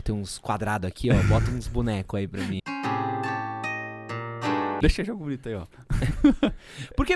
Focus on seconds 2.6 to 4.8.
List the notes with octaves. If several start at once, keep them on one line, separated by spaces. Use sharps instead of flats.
C#4 C5
A2 C3 G4 G#4
G4 C#5 A5
D#5
A#2
G2 G#3 A3 D4 D#4 F#4